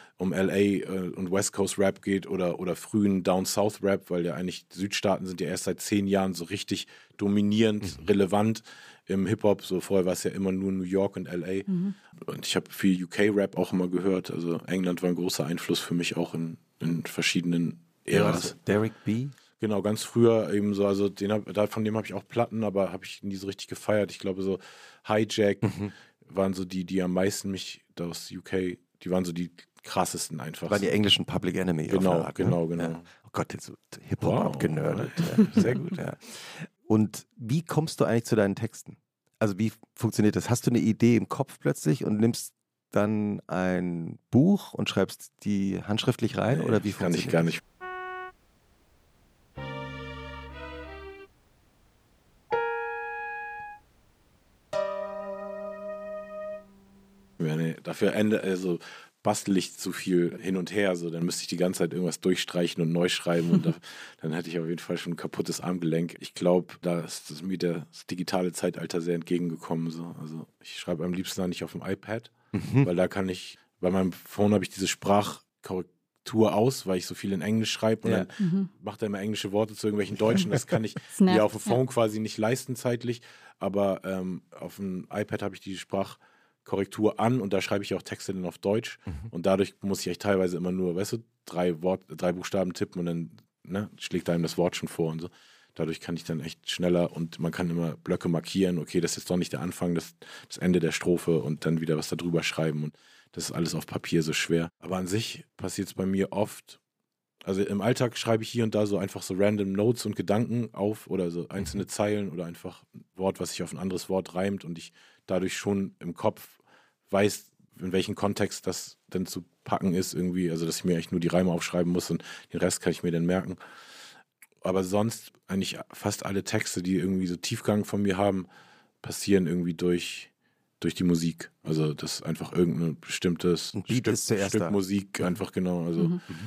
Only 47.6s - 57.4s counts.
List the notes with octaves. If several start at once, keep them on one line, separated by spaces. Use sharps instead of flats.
F#4
C#2 C4 A#4 D5 A#5
D#4 B4 E5
G4
A#4 G#5
G3 D#5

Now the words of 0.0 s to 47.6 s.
um LA äh, und West Coast Rap geht oder, oder frühen Down South Rap, weil ja eigentlich Südstaaten sind ja erst seit zehn Jahren so richtig dominierend, mhm. relevant im Hip-Hop. So vorher war es ja immer nur New York und LA. Mhm. Und ich habe viel UK-Rap auch immer gehört. Also England war ein großer Einfluss für mich auch in, in verschiedenen Äras. Derek B. Genau, ganz früher eben so, also den hab, von dem habe ich auch Platten, aber habe ich nie so richtig gefeiert. Ich glaube so Hijack mhm. waren so die, die am meisten mich aus UK, die waren so die krassesten einfach. Waren die englischen Public Enemy. Genau, Art, genau, ne? genau. Ja. Oh Gott, jetzt so Hip-Hop wow. abgenördet. Ja. Sehr gut, ja. Und wie kommst du eigentlich zu deinen Texten? Also wie funktioniert das? Hast du eine Idee im Kopf plötzlich und nimmst dann ein Buch und schreibst die handschriftlich rein nee, oder wie Kann ich gar nicht